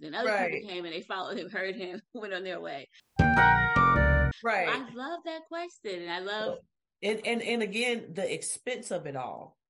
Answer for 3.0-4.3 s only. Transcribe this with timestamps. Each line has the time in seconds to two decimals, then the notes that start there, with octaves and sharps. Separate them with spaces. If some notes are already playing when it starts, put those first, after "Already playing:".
3.19 D#2 D3 G#3 A#3 G5
3.36 A#1 A#4 F#5 A#5
3.76 F1 D6
3.96 C#2 D5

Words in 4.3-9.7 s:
Right. I love that question. And I love, and and and again, the expense of it all.